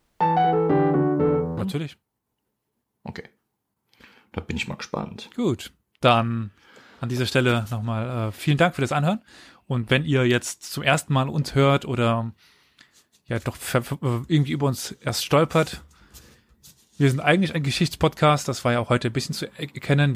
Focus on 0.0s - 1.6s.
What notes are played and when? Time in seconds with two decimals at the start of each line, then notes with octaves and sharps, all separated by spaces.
0.20 E3 A5
0.37 F#5
0.44 E3
0.53 A4
0.69 D3 G4
0.94 D3 F#4
1.19 E2 A4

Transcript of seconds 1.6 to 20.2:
natürlich. Okay. Da bin ich mal gespannt. Gut, dann an dieser Stelle nochmal äh, vielen Dank für das Anhören. Und wenn ihr jetzt zum ersten Mal uns hört oder ja doch äh, irgendwie über uns erst stolpert, wir sind eigentlich ein Geschichtspodcast, das war ja auch heute ein bisschen zu er- erkennen.